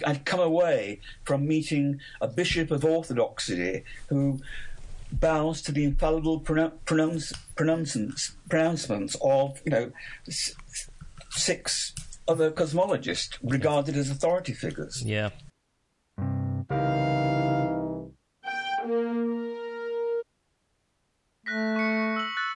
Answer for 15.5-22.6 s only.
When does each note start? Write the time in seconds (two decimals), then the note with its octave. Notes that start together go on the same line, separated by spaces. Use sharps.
16.18 G2 C3
16.70 C2 C#3 E3 D#4 G4 A#4 F5
18.46 G5
18.84 A#3
19.28 A#4
21.46 A3 F#6 A#6 B6
21.76 C#6 C#7
22.16 E6 F#7
22.37 F#6 A6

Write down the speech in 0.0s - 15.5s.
I'd, come away from meeting a bishop of orthodoxy who bows to the infallible pronounce, pronouncements, pronouncements of, you know, six other cosmologists regarded as authority figures. Yeah.